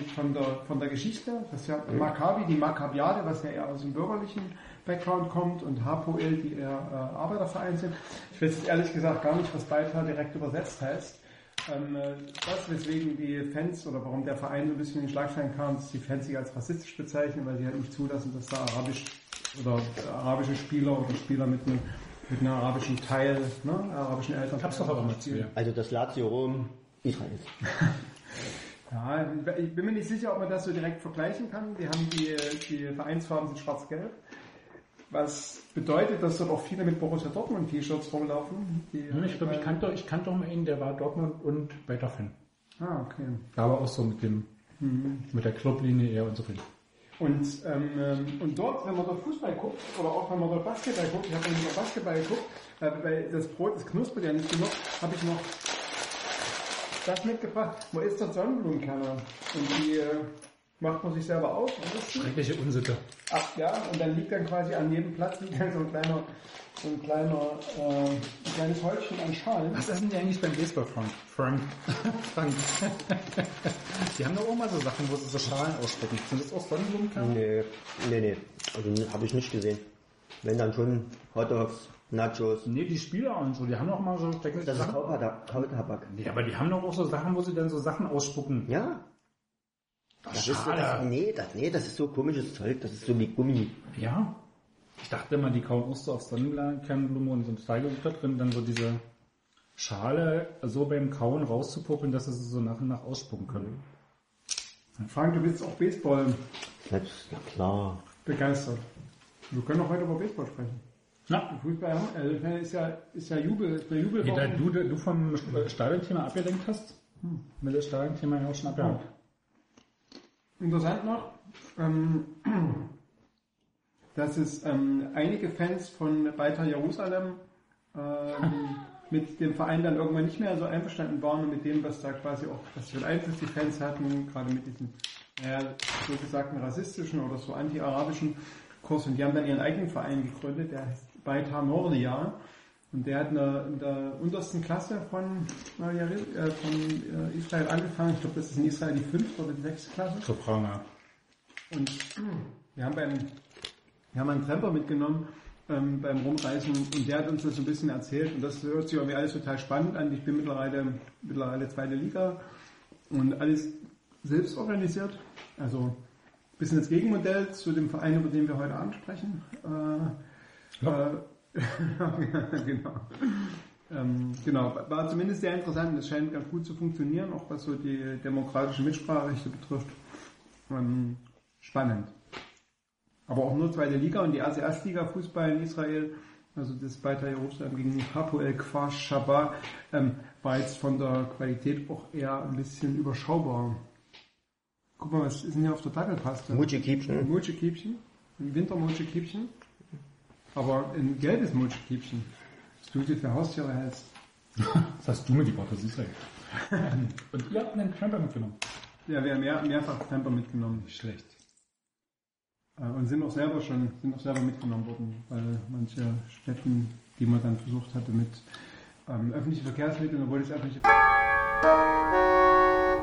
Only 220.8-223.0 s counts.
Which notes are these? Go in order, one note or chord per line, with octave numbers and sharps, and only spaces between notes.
G4 A4 C#5
D#4 A#4
F#4 C#5